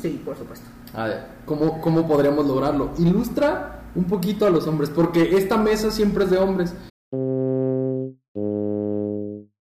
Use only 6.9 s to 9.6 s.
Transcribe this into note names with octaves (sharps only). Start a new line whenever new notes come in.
C3
G#2